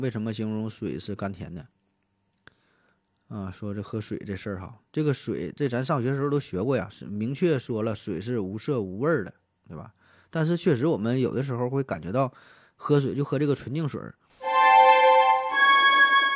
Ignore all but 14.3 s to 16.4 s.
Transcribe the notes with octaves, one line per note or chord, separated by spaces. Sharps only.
C5 G5 A5 C6
C#6 G#6